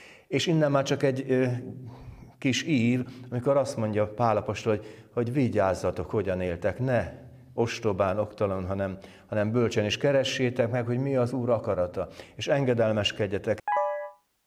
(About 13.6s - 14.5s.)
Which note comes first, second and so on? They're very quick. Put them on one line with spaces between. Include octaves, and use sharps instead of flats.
G#5 B5 D5